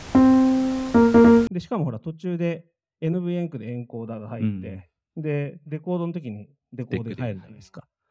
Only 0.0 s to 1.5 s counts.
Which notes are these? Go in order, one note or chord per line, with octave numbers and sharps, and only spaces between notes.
C4
A#3
A#3
A#3